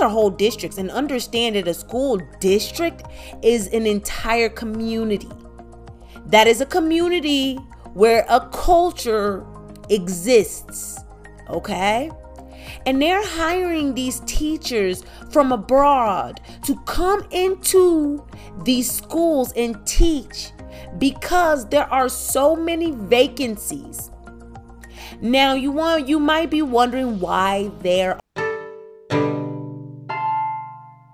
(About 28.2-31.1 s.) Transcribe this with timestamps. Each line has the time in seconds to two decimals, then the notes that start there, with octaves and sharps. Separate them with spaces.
28.36 G3 A4
29.10 B2 D3 G3
30.09 F5 A5 C6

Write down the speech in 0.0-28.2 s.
are whole districts, and understand that a school district is an entire community. That is a community where a culture exists, okay? And they're hiring these teachers from abroad to come into these schools and teach because there are so many vacancies. Now you want you might be wondering why there